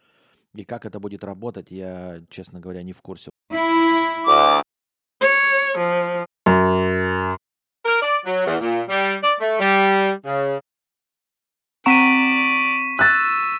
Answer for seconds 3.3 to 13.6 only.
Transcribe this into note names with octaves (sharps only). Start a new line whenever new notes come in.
E4
D2 D6
C#5
F3
F#2
A#4
D5
F#3
E2
A#2
G3
D5
A3
G3
C#3
C4 D5 F#5 A#5 C#6 B6 D7 D#7
E6 F#6 A6